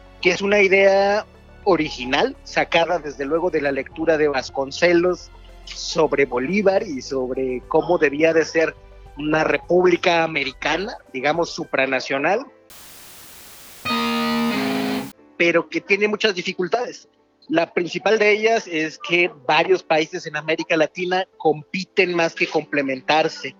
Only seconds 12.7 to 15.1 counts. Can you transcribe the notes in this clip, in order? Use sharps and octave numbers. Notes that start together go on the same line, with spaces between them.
A#3 D#5
C3 G#3